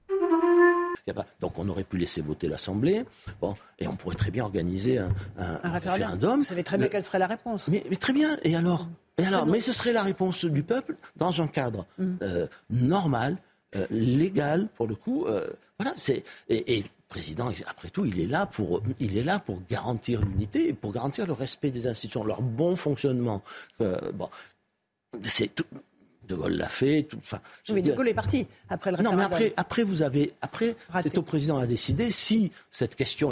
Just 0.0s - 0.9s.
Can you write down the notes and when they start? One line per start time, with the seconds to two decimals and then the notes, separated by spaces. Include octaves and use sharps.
0.09 G4
0.20 F4
0.30 E4
0.41 F4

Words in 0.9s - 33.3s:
Y a pas, donc on aurait pu laisser voter l'Assemblée. Bon, et on pourrait très bien organiser un, un, référendum. Vous savez très bien quelle serait la réponse. Mais, mais très bien. Et alors, et alors Mais ce serait la réponse du peuple dans un cadre mm. euh, normal, légal pour le coup. voilà. C'est et, et président, après tout, il est là pour, il est là pour garantir l'unité et pour garantir le respect des institutions, leur bon fonctionnement. Euh, bon, c'est tout. De Gaulle l'a fait. Tout, enfin, oui, De Gaulle est parti après le référendum. Non, mais après, après vous avez, après, c'est au président à décider si cette question